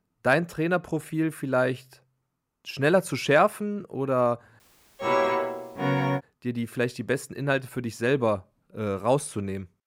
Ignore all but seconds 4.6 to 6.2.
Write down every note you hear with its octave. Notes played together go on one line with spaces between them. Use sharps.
B2 A#3 E4 G4 C#5
C#3 F#3 B3 F#4 A#4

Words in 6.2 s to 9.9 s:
dir die vielleicht die besten Inhalte für dich selber äh, rauszunehmen?